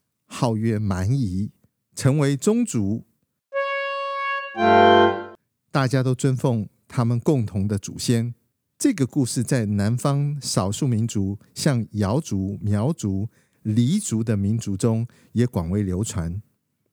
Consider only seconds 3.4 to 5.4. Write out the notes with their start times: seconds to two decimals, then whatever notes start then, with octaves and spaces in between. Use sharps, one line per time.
3.55 C#5
4.57 G2 A3 F4 G5